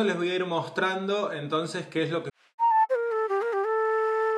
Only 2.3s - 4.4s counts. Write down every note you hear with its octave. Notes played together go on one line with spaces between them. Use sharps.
A#5
A5
C5
A#4
A4
G4
A#4
G4
A4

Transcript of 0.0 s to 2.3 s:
les voy a ir mostrando entonces qué es lo que